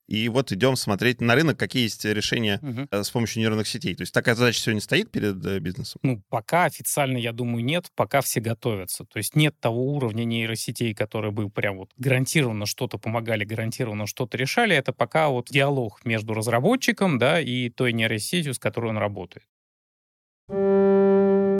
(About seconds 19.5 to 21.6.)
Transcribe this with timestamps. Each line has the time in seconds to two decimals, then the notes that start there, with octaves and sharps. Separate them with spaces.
20.54 G3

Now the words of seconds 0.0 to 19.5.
И вот идем смотреть на рынок, какие есть решения э, с помощью нейронных сетей. То есть такая задача сегодня стоит перед э, бизнесом? Ну, пока официально, я думаю, нет, пока все готовятся. То есть нет того уровня нейросетей, которые бы прям вот гарантированно что-то помогали, гарантированно что-то решали. Это пока вот диалог между разработчиком, да, и той нейросетью, с которой он работает.